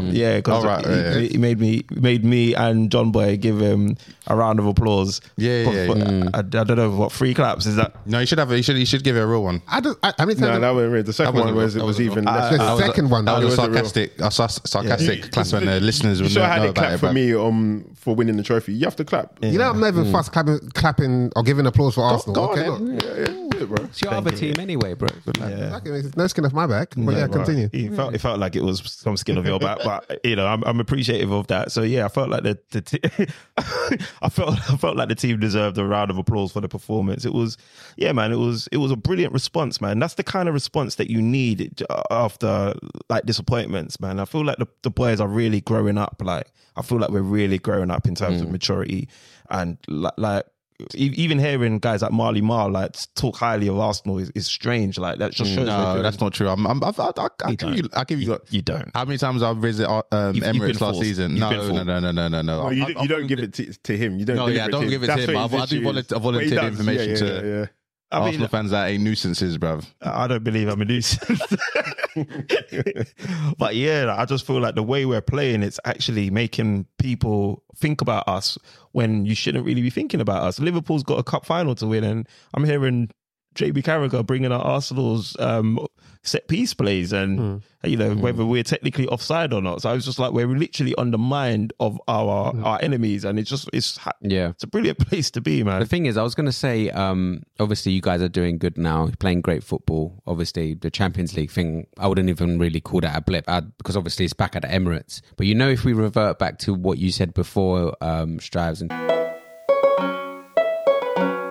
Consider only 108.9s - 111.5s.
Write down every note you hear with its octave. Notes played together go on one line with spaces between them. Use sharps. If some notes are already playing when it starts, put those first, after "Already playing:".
Already playing: E3 B3
E5
C#5
C#5
F#3 C#4
E5
C#5
B4
F#3 C#4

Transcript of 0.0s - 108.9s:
Yeah, because All right, he, yeah, yeah. he made me made me and John Boy give him a round of applause. Yeah, For- yeah, for- yeah. I, I don't know what three claps is that. No, you should have. You should. You should give it a real one. I don't. I, I mean, No, that wasn't real. The second one was real. it was wasn't even real. less. the That was a- second one. That was a wasn't sarcastic, a sar- sarcastic clap, and the listeners You would saw know, how know they about clap it. for me um for winning the trophy. You have to clap. You know, I'm never fuss clapping, clapping or giving applause for Arsenal. Go on, okay, then. look. Yeah, yeah, do it, bro. It's your other team anyway, bro. Good lad. Yeah. Okay, it's no skin off my back. But yeah, But continue. It felt, it felt like it was some skin of your back, but you know, I'm, I'm appreciative of that. So yeah, I felt like the, the t- I felt I felt like the team deserved a round of applause for the performance. It was, yeah, man, it was it was a brilliant response, man. That's the kind of response that you need after like disappointments, man. I feel like the, the boys are really growing up. Like I feel like we're really growing up in terms of mm. maturity and like. like even hearing guys like Marley Marl like talk highly of Arsenal is, is strange. Like that just shows No, that's not true. I'm. I'm I've, I, I, I give you. don't. I give you. you don't. How many times I've visited uh, um, You've- you've Emirates last forced. season? No, no, no, no, no, no, no. No, you, I- don't- don't give it to, to him. You don't. No, yeah, deliver it don't to him. give it to him, but I- his I do volunteer- volunteer But the information yeah, to- yeah, yeah. I mean, Arsenal fans that ain't nuisances, bruv. I don't believe I'm a nuisance. but yeah, I just feel like the way we're playing, it's actually making people think about us when you shouldn't really be thinking about us. Liverpool's got a cup final to win, and I'm hearing JB Carragher bringing out Arsenal's um, set piece plays and, you know, whether we're technically offside or not. So I was just like, we're literally on the mind of our, our enemies, and it's just, it's, ha- Yeah. it's a brilliant place to be, man. The thing is, I was going to say, um, obviously, you guys are doing good now, playing great football. Obviously, the Champions League thing, I wouldn't even really call that a blip uh, because obviously it's back at the Emirates. But you know, if we revert back to what you said before, um, Strives, in